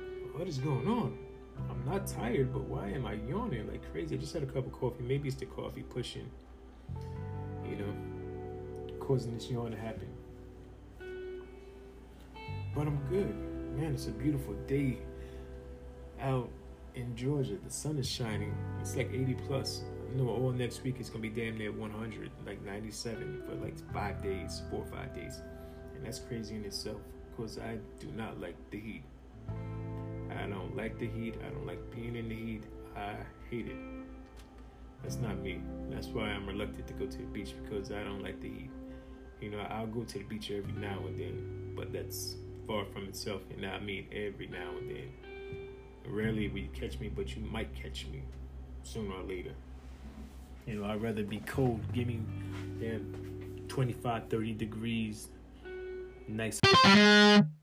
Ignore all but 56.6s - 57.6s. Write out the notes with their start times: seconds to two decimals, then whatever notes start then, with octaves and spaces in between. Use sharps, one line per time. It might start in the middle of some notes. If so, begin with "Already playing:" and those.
56.64 G4
56.74 C5
56.85 G3
56.95 G#3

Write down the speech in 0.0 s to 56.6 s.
what is going on. I'm not tired, but why am I yawning like crazy? I just had a cup of coffee. Maybe it's the coffee pushing, you know, causing this yawn to happen. But I'm good. Man, it's a beautiful day out in Georgia. The sun is shining. It's like 80 plus. I know all next week it's gonna be damn near 100, like 97 for like five days, four or five days, and that's crazy in itself. Cause I do not like the heat. I don't like the heat. I don't like being in the heat. I hate it. That's not me. That's why I'm reluctant to go to the beach because I don't like the heat. You know, I'll go to the beach every now and then, but that's far from itself. And I mean every now and then. Rarely will you catch me, but you might catch me sooner or later. You know, I'd rather be cold. Give me damn 25, 30 degrees, nice